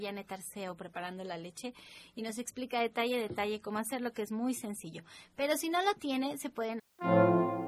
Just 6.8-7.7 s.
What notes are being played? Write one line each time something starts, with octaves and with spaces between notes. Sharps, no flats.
A2 F3 C4 F4